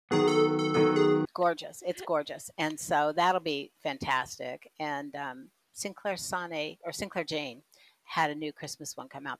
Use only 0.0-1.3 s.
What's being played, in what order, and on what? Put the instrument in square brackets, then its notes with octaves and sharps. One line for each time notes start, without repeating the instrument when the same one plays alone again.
[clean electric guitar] D#3 F#3 B3 [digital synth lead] G#4
[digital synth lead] A4
A4
[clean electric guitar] D#3 F#3 B3 [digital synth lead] A4
[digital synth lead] G#4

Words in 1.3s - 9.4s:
gorgeous. It's gorgeous. And so that'll be fantastic. And um, Sinclair Sawhney or Sinclair Jane had a new Christmas one come out